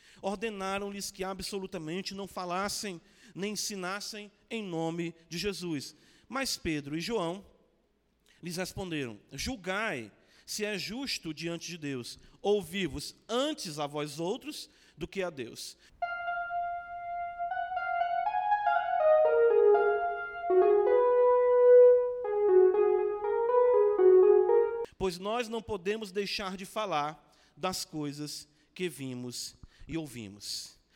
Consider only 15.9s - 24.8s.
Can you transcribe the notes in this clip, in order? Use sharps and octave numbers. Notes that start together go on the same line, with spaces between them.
F5
F5
F#5
F5
F#5
G#5
G#5
F5
F#5
D#5
A#4
G#4
F5
F#4
G#4
B4
G#4
F#4
G#4
G#4
A#4
B4
G#4
F#4
G#4
A#4